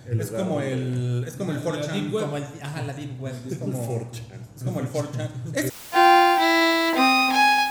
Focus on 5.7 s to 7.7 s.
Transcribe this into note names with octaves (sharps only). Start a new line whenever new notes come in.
F4 G5
E4
C4 D#6
G#5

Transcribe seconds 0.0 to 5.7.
El es como el. Es como el La- la 4chan. Deep Web. Como el, ajá, la Deep Web. Es como. El 4chan. Es como el 4chan. Es,